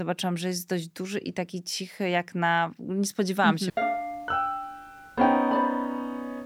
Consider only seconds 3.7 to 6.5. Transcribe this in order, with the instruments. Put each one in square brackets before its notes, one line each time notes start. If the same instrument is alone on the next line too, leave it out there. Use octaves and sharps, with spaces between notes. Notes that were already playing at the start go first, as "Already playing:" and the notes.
[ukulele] D4 F5
[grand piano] G5 E6 F#6
[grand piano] B3 C#4 D#4 [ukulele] C5 G5
[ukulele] C5 D5 B5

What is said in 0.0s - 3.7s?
zobaczyłam, że jest dość duży i taki cichy, jak na. Nie spodziewałam mhm.